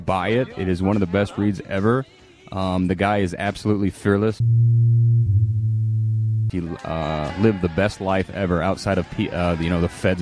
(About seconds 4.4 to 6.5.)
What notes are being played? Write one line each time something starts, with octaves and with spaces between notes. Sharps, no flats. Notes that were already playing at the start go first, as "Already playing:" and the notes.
Already playing: A#2
G2
A2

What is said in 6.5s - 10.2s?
He uh, lived the best life ever outside of P- uh, you know the feds